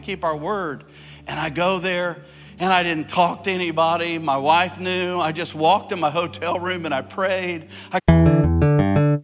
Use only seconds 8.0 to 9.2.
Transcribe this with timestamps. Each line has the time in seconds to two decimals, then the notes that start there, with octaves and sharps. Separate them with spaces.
8.08 E2 E3
8.26 D3
8.44 E2
8.62 D3
8.79 G2
8.96 D3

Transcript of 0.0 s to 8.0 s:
keep our word. And I go there and I didn't talk to anybody. My wife knew. I just walked in my hotel room and I prayed. I